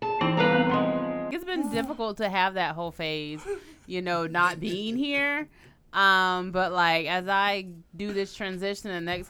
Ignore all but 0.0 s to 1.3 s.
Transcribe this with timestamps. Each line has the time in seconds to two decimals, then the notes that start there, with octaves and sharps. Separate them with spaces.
0.02 G#4 A5
0.21 E3 C4 D#4 E4
0.37 G3 B3 B4 F5 A#5 B5
0.53 B3 C4
0.69 F3 G#3 F#5 C6